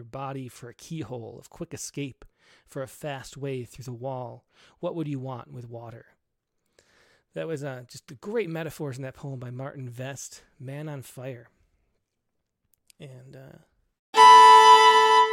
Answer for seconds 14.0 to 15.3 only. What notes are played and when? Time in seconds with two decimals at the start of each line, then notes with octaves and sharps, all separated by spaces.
14.14 A4 B5